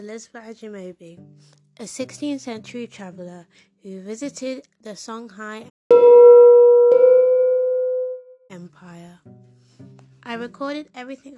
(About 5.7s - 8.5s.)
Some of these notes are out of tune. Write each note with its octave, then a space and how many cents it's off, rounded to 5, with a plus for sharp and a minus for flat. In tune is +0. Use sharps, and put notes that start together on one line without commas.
B4 -40
B4 +45